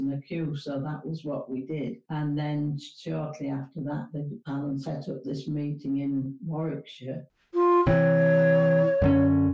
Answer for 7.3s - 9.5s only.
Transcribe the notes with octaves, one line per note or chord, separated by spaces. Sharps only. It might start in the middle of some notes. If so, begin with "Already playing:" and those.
F4
C3 E3 C#5
F#2 D3 C#4